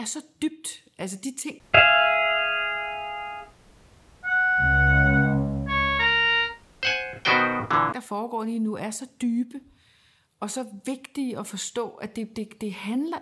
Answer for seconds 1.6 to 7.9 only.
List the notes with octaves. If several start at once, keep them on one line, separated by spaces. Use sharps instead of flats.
G#4 E5 F5
F#5
C#2
C#5
A#4
C5 F#5 G#5
B2 D#3 B3 F#4 C5 G5
A#2 D3 E3